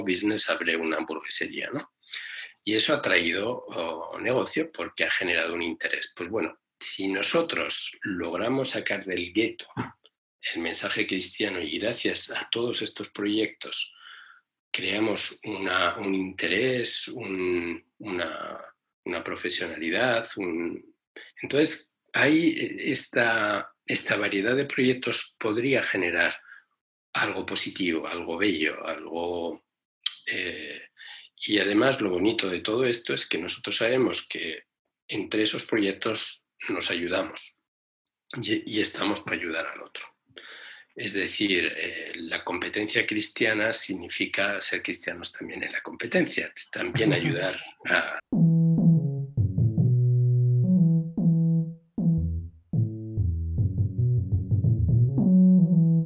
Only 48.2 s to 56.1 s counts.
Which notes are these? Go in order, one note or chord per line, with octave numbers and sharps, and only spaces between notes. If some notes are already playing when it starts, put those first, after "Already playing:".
F#3
E3
E3
C#3
F#2
A2
B2
F#3
E3
E3
E3
E2
B2
A2
E2
F#2
F#2
B2
F#2
E2
F#2
F#2
A2
E2
A2
B2
C#3
F#3
E3
F#3
E3